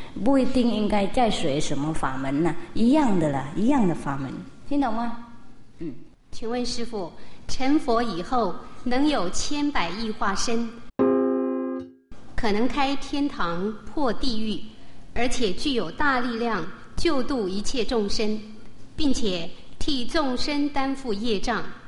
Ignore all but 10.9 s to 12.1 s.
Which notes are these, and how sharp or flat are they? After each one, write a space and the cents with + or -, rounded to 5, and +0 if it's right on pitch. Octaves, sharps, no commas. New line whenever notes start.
C4 +0 F4 +0 G#4 -45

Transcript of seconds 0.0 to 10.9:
不一定应该再学什么法门呢？一样的啦，一样的法门，听懂吗？请问师傅，成佛以后能有千百亿化身，